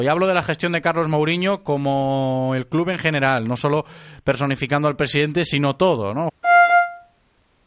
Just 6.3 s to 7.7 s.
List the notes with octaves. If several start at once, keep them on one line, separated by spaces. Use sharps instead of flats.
F5